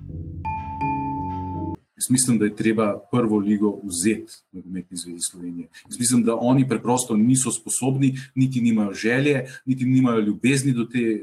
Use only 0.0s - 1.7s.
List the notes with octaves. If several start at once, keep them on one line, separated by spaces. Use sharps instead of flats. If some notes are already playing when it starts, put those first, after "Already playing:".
Already playing: F#1
E2 D#3
C#2 A5
C#3 G#3 D#4 A5
F#2
E3 G#3 D#4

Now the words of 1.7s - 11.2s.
Jaz mislim, da je treba prvo ligo vzeti na Umetni zvezi Slovenije. Jaz mislim, da oni preprosto niso sposobni, niti nimajo želje, niti nimajo ljubezni do, te,